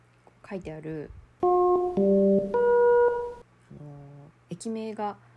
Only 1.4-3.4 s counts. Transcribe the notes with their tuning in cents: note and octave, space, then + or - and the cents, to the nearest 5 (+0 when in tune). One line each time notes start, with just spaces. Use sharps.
F4 +45
G3 +5
B4 -45